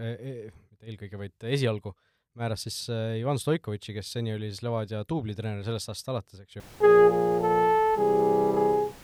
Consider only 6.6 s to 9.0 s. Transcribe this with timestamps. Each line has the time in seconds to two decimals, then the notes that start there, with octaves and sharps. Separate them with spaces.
6.81 A#2 F3 G#4
7.11 G#4
7.39 A4
7.97 C3 E3 G3 G#4
8.54 G#4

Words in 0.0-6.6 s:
äh,, mitte eelkõige, vaid esialgu määras siis äh, Ivan Stoikovitši, kes seni oli siis Levadia duublitreener sellest aastast alates, eks